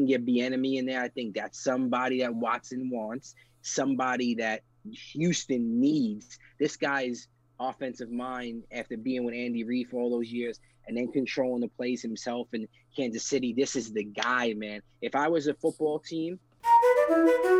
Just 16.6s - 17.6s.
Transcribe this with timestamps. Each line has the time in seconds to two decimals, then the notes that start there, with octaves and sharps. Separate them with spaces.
16.65 A#5
16.82 B4
16.96 D5
17.09 E4
17.25 B4
17.43 F#4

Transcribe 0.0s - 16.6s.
get Bieniemy in there, I think that's somebody that Watson wants, somebody that Houston needs. This guy's offensive mind after being with Andy Reid for all those years and then controlling the plays himself in Kansas City. This is the guy, man. If I was a football team